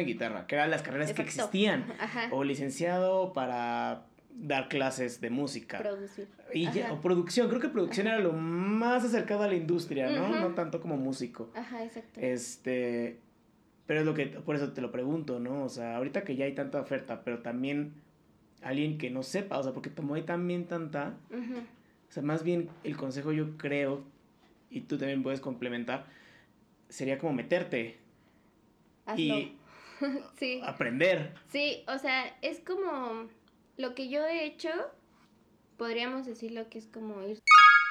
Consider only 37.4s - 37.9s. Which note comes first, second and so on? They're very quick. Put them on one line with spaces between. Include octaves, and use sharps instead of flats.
C#7 D#6 F6 G#6